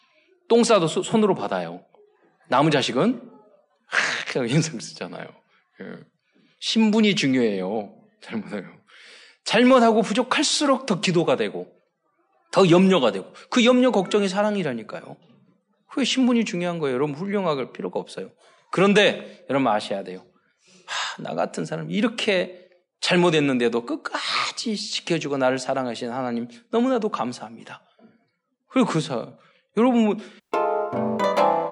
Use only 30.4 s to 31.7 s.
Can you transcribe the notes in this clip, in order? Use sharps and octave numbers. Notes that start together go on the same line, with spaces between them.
G#3 F4 A4
G2 B2 A3
G3 D#4 B4 D5
E3 F#3 C4 D4 D5 F5 G#5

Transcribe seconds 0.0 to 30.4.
똥 싸도 손으로 받아요. 남은 자식은 하, 인상 쓰잖아요. 예. 신분이 중요해요. 잘못해요. 잘못하고 부족할수록 더 기도가 되고 더 염려가 되고 그 염려 걱정이 사랑이라니까요. 그게 신분이 중요한 거예요. 여러분 훌륭할 필요가 없어요. 그런데 여러분 아셔야 돼요. 하, 나 같은 사람 이렇게 잘못했는데도 끝까지 지켜주고 나를 사랑하신 하나님 너무나도 감사합니다. 그리고 그 사, 여러분